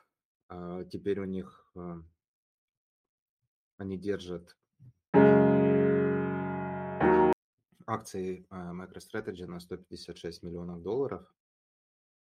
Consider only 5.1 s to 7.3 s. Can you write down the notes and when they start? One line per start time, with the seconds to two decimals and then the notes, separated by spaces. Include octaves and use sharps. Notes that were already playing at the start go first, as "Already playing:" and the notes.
5.14 F#2 C#3 G#3
7.00 D#2 D#3 F#3